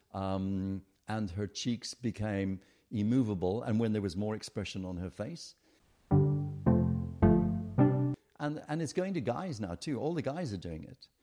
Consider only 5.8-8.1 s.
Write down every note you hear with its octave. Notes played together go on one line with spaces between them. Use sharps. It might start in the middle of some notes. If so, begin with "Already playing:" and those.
G2 D3 G3
F2 C3 F3 A3 C4
G1 G2 F3 A3
C3 G3 D4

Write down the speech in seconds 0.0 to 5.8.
um, and her cheeks became immovable, and when there was more expression on her face.